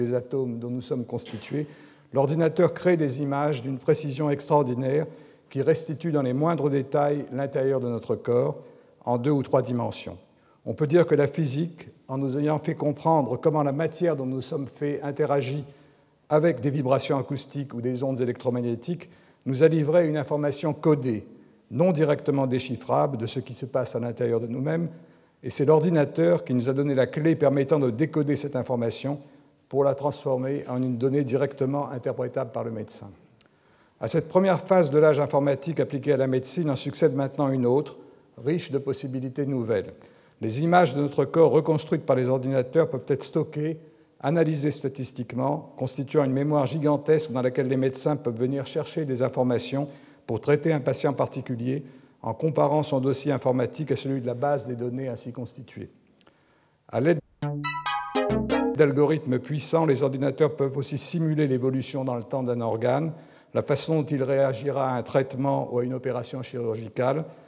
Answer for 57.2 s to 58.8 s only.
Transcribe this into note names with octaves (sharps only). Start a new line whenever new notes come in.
D3
B5 E6 B6
G#5 B5 C#6 D#6 G6
C4 G#4 D#5
C2 A3
C4 D4 A#4 E5 G#5